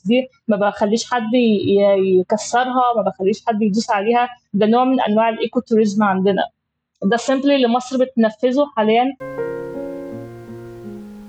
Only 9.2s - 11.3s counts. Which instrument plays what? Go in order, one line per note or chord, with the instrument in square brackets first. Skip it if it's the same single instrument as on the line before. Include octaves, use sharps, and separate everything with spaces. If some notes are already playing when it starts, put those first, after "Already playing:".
Already playing: [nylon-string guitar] C#3 [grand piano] C5
[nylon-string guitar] F3 [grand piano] A#4
[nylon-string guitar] C#4
A#2
A#2
G#3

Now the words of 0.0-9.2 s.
دي ما بخليش حد يكسرها ما بخليش حد يدوس عليها. ده نوع من أنواع ال eco tourism عندنا. ده simply اللي مصر بتنفذه حاليا